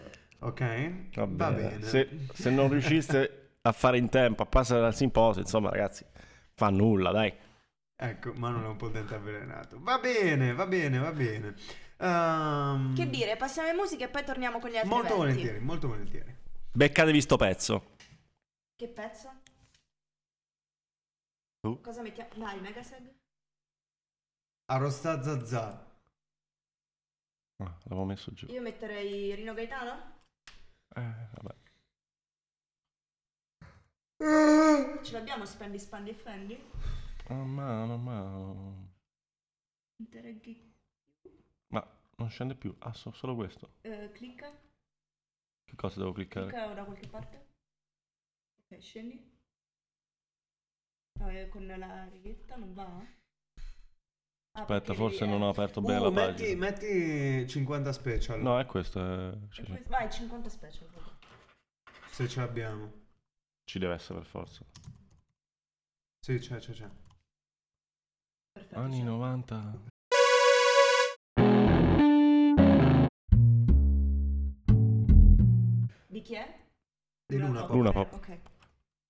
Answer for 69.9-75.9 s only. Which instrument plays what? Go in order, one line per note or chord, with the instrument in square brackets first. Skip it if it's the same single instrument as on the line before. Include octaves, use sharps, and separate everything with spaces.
[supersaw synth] B4 C#5
[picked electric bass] B2 G3 G#3
F1 E2
D4
F2 G#3 C#4
D#2 C3
[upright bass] A#2
C#2
F#2 A2
E1 D2
A#2 F#3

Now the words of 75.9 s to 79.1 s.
Di chi è? Di Luna Pop. Luna Pop. Ok.